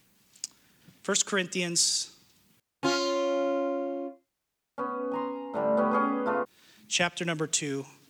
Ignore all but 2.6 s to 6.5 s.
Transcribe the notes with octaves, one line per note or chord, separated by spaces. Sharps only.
C#4 F4
B3 C#4
G#5 A#5 C6
A2 D3 G3
B3 C#4 G4
C#4 G#4 B4
C#3 A3 F4